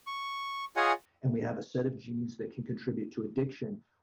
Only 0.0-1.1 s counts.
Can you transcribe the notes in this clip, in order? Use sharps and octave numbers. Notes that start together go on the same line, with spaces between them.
C#6
F4 G#4 C#5 D#5 F#5 G#5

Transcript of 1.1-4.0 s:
and we have a set of genes that can contribute to addiction,